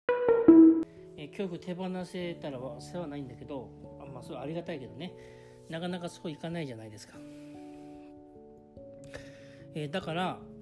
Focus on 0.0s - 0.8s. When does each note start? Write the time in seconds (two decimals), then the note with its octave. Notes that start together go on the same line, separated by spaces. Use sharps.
0.09 B4
0.29 A#4
0.48 E4